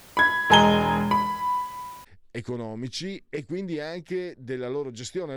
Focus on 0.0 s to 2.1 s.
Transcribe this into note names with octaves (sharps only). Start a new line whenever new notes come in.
B5 G#6
E1 G#3 G#5 A#5 G7
B5